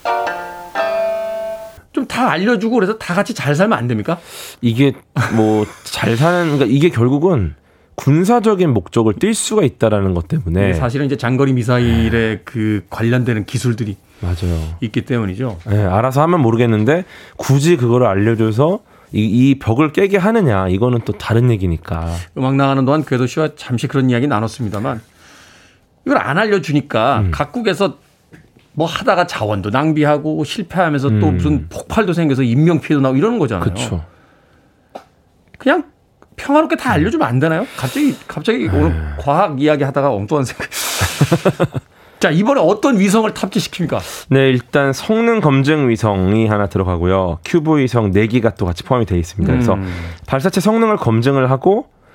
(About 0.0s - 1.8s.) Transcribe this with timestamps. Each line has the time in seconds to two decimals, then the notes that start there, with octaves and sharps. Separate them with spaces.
0.05 F#4 A#4 D5 F5
0.27 F3
0.75 G3 A3 D#5 E5